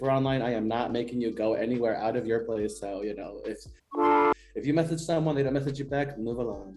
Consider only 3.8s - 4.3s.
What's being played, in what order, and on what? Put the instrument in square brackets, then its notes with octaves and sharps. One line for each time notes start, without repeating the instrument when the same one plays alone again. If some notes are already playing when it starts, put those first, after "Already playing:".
[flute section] D4 F4 A4 C#6
C6
A#5
B5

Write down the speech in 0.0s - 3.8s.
we're online, I am not making you go anywhere out of your place. So you know, if